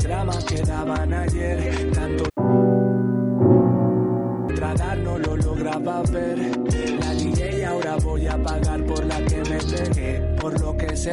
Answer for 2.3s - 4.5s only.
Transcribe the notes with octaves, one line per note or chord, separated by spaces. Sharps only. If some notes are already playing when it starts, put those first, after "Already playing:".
B2 G3 B3 D4
B1 A#2 F#3 A3 C4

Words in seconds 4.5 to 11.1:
tratar no lo lograba ver. La y ahora voy a pagar por la que me pegué, por lo que se